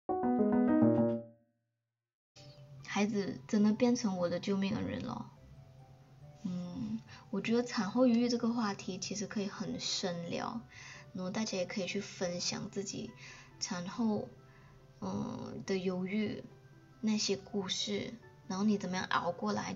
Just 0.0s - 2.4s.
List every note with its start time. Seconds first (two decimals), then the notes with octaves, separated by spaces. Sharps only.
0.09 F#4
0.23 B3
0.39 G#3
0.52 B3
0.68 D#4
0.82 A#2
0.98 A#2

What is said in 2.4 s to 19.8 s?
孩子真的变成我的救命恩人了。嗯，我觉得产后抑郁这个话题其实可以很深聊，然后大家也可以去分享自己产后嗯的忧郁那些故事，然后你怎么样熬过来？